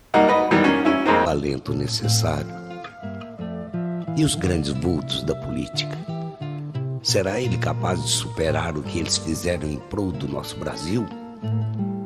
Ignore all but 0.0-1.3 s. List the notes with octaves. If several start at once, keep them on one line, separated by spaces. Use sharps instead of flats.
G3 A#3 D#4 F#4
F#4 B4 D#5
D#3 E3 G3 B3
A#3 C#4
C#4 E4
F2 G#3 A#3 C4